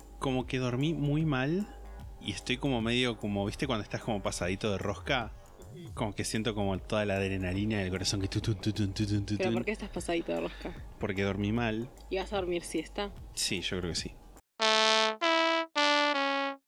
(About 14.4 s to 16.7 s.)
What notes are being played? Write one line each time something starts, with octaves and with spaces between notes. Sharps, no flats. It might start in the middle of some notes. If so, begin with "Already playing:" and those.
A3
E4
D4
C#4